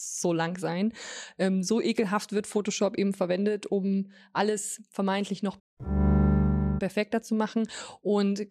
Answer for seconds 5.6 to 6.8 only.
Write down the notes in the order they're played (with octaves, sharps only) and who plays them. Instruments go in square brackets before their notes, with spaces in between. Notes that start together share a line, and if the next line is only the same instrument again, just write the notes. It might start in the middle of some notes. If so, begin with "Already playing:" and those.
[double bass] D2 G3